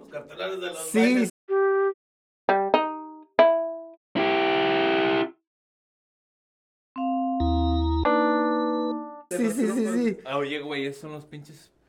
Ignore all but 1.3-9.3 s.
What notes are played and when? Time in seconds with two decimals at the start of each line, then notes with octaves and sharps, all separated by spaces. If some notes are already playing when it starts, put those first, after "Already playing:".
1.49 G4
2.49 G3
2.74 D#4
3.39 E4
4.17 E4 G4
6.96 C4 F5
7.40 D#2 E4 A#5
8.05 A#3 D4 D#4 B4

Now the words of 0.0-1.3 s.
Los cartelares de los sí, bailes.